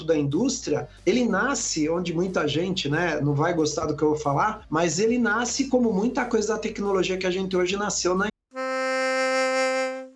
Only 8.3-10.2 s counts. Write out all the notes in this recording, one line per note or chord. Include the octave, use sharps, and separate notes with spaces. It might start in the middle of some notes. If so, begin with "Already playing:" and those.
C4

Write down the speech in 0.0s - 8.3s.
da indústria, ele nasce onde muita gente, né, não vai gostar do que eu vou falar, mas ele nasce como muita coisa da tecnologia que a gente hoje nasceu na